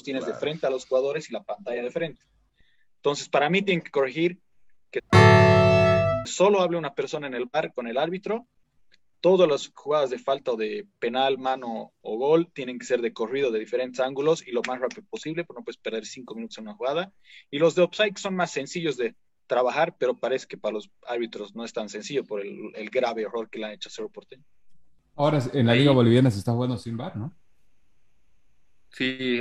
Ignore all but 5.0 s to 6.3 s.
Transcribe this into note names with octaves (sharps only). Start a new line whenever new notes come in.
G1 A2 F#3 B3 A4 E5 D6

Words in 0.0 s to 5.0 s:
tienes de frente a los jugadores y la pantalla de frente. Entonces, para mí tienen que corregir que